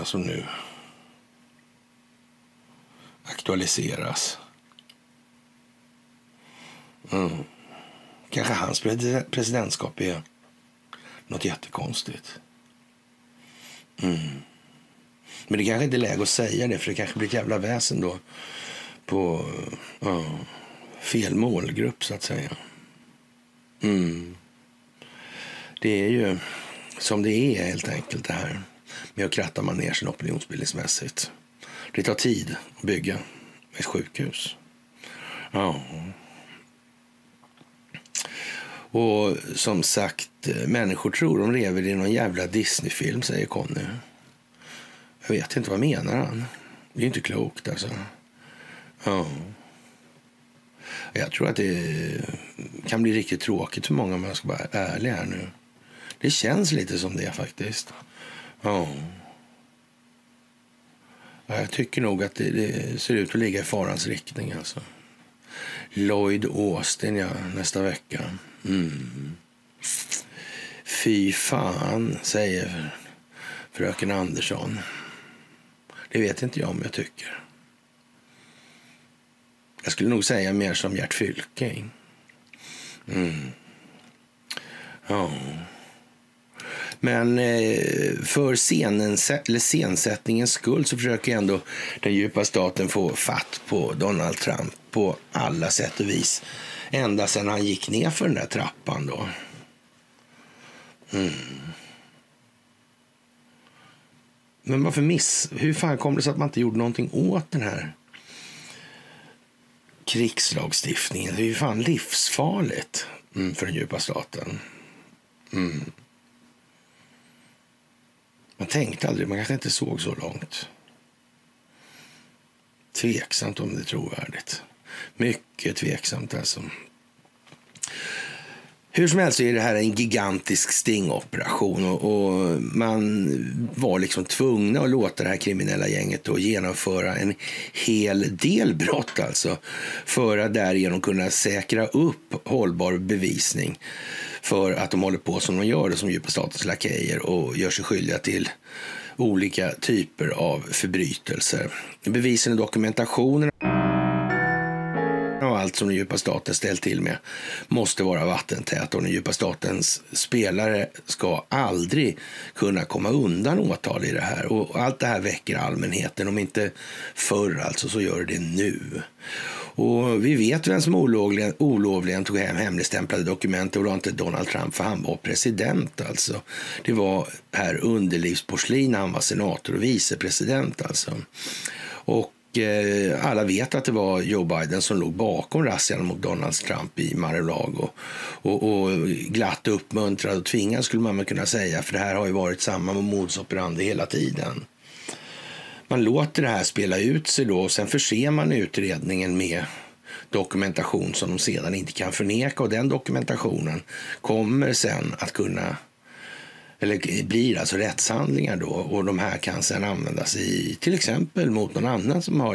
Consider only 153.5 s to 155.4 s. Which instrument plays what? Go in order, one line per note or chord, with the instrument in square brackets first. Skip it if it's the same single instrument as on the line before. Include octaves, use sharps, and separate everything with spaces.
[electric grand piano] C2 F#3 D#4 D#7
E3 F#4 F#5 F6 A6 C#7
A3 C#4 G#4 A#4 F5 G#5